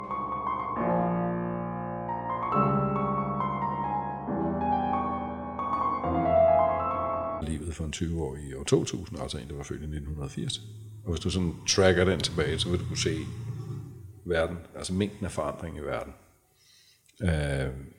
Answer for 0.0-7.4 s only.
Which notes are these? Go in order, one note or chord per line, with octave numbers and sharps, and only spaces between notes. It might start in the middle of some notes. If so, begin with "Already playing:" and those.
Already playing: C#2 C3 G3 C6 C#6
C#6
C#6
C6
C#6
A#1 A#2 F3
A#5
C6
C#6
C#2 C#3 G3 E6
C#6
C#6
C6
A#5
A#5
G#5
E2 E3 G3
G#5
G5
C#6
C#6
C#6
C6
F1 F2 E3 F5
F5
E5
F5
G#5
C6
C#6
E6
C#6
C#6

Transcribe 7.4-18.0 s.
livet for en 20-årig i år 2000, altså en, der var født i 1980. Og hvis du sådan tracker den tilbage, så vil du kunne se verden, altså mængden af forandring i verden, øh,